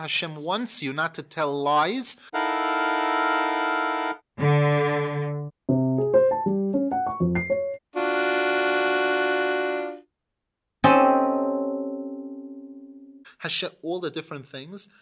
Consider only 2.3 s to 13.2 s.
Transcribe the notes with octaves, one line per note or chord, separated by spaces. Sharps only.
D#4 E4 A4 A#4 F5 F#5
D3
C3
G#4
C5
A5
G3
C#4
F#5
C#6
F2
C7
C#5
D4 F4 F#4
C4 C#4 G4 A4 C5 D#5